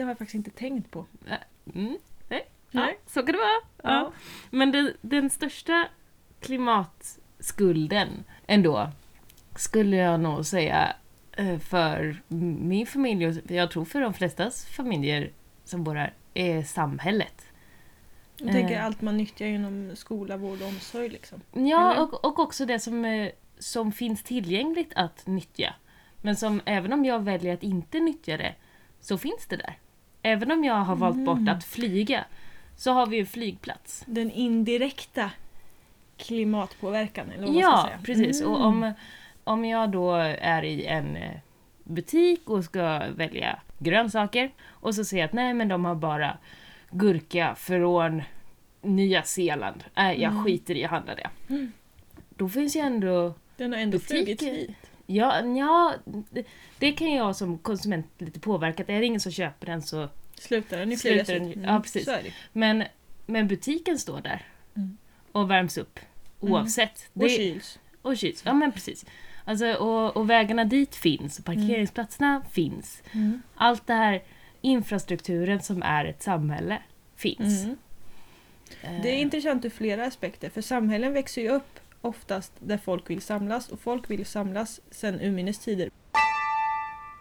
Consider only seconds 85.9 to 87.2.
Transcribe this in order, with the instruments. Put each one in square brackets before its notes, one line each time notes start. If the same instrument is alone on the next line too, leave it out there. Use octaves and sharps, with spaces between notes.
[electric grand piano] A5 D6 B6 E7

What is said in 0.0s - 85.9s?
det har jag faktiskt inte tänkt på. mm, nej. Ja, så kan det vara. Ja. Men den, den största klimatskulden ändå skulle jag nog säga eh, för min familj och jag tror för de flestas familjer som bor här är samhället. Jag tänker Eh. allt man nyttjar inom skola, vård och omsorg liksom. Ja, och, och också det som, eh, som finns tillgängligt att nyttja. Men som även om jag väljer att inte nyttja det så finns det där. Även om jag har valt bort Mm. att flyga så har vi ju flygplats. Den indirekta klimatpåverkan eller vad man ska Ja, säga. precis. Mm. Och om, om jag då är i en eh, butik och ska välja grönsaker och så ser jag att nej men de har bara gurka från Nya Zeeland. Nej, jag Mm. skiter i att handla det. Mm. Då finns ju ändå Den har ändå flugit hit. Ja, ja det, det kan jag som konsument lite påverka. Är det ingen som köper den så... Slutar den i Slutar den- ja, precis. Är det. Men, men butiken står där Mm. och värms upp oavsett. Och Det- kyls. och kyls. Ja, men precis. Alltså, och, och vägarna dit finns, och parkeringsplatserna finns. Mm. Allt det här infrastrukturen som är ett samhälle finns. Mm. Eh, Det är intressant ur flera aspekter för samhällen växer ju upp oftast där folk vill samlas och folk vill samlas sedan urminnes tider